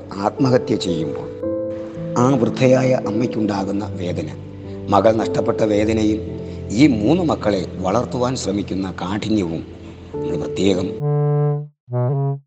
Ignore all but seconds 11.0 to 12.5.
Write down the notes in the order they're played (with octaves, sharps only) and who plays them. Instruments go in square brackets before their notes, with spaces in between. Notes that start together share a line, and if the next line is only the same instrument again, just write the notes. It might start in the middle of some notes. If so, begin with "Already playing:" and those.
Already playing: [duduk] D3
B2
D3
C#3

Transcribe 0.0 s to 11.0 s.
ആത്മഹത്യ ചെയ്യുമ്പോൾ ആ വൃദ്ധയായ അമ്മയ്ക്കുണ്ടാകുന്ന വേദന മകൾ നഷ്ടപ്പെട്ട വേദനയും ഈ മൂന്ന് മക്കളെ വളർത്തുവാൻ ശ്രമിക്കുന്ന കാഠിന്യവും നമ്മൾ പ്രത്യേകം